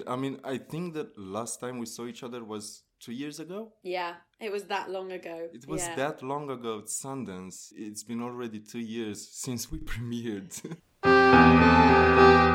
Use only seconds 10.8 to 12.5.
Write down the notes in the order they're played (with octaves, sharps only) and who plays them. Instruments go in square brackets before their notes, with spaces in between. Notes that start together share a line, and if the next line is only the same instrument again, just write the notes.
[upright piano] F2 [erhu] G4
[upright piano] E2
[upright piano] F2 [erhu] A4
[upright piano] F2 [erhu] G4
[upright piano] E2 [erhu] G4